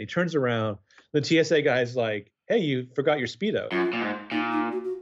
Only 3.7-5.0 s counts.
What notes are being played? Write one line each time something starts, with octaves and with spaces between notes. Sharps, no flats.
F#2 F4
A#2
G#2
A#2 D#4
D#4
F#4
F#4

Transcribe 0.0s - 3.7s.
He turns around. The TSA guy's like, "Hey, you forgot your speedo.